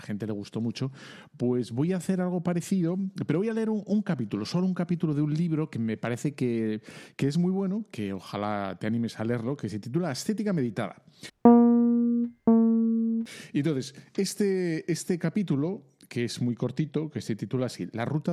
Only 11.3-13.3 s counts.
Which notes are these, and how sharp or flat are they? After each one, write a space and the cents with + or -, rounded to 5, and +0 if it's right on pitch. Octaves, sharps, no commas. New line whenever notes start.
A#3 +30
A#3 -45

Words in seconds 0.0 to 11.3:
gente le gustó mucho, pues voy a hacer algo parecido, pero voy a leer un, capítulo, solo un capítulo de un libro que me parece que, que, es muy bueno, que ojalá te animes a leerlo, que se titula Estética Meditada.